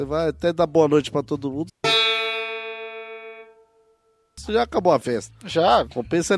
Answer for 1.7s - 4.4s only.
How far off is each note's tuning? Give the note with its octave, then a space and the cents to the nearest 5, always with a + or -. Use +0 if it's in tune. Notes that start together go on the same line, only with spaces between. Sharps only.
A3 +40 A4 +15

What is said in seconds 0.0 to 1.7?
vai até dar boa noite pra todo mundo,